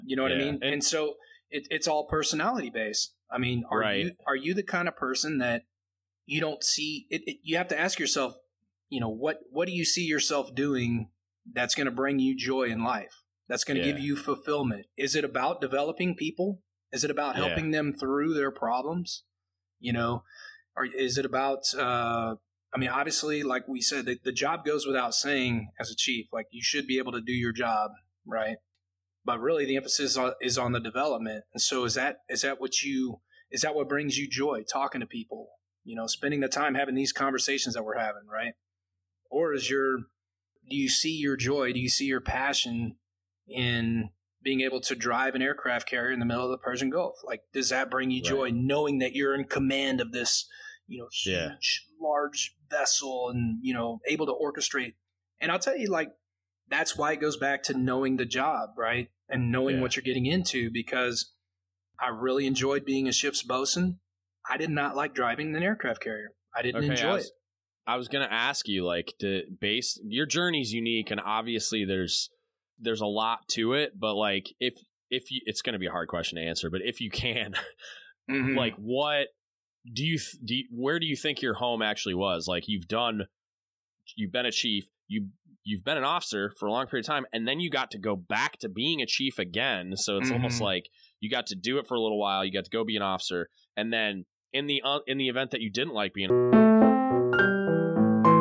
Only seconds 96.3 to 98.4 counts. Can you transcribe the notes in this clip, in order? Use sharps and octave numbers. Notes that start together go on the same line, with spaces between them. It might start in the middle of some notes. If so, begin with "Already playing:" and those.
Already playing: B2
A3
C4
B2
F6
G3 G6
E3
A2
E3 C6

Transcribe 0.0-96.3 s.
You know what I mean? And, And- so it, it's all personality based. I mean, are Right. you are you the kind of person that you don't see? It, it, you have to ask yourself, you know, what what do you see yourself doing that's going to bring you joy in life? That's going to Yeah. give you fulfillment. Is it about developing people? Is it about Yeah. helping them through their problems? You know, or is it about? Uh, I mean, obviously, like we said, the, the job goes without saying as a chief. Like you should be able to do your job, right? But really, the emphasis on, is on the development. And so, is that is that what you is that what brings you joy? Talking to people, you know, spending the time having these conversations that we're having, right? Or is your do you see your joy? Do you see your passion in being able to drive an aircraft carrier in the middle of the Persian Gulf? Like, does that bring you joy, knowing that you're in command of this, you know, huge, Yeah. large vessel, and you know, able to orchestrate? And I'll tell you, like, that's why it goes back to knowing the job, right, and knowing Yeah. what you're getting into. Because I really enjoyed being a ship's bosun. I did not like driving an aircraft carrier. I didn't Okay, enjoy I was, it. I was gonna ask you, like, to base your journey's unique, and obviously there's there's a lot to it. But like, if if you, it's gonna be a hard question to answer, but if you can, Mhm. like, what do you th- do? You, where do you think your home actually was? Like, you've done, you've been a chief, you you've been an officer for a long period of time, and then you got to go back to being a chief again. So it's almost Mhm. like you got to do it for a little while, you got to go be an officer, and then in the uh, in the event that you didn't like being an